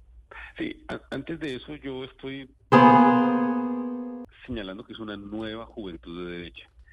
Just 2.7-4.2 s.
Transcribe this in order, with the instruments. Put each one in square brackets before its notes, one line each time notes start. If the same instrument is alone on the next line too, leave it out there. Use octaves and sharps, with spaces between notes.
[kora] A#3 B3 G#4 C5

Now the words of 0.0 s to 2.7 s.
Sí, antes de eso yo estoy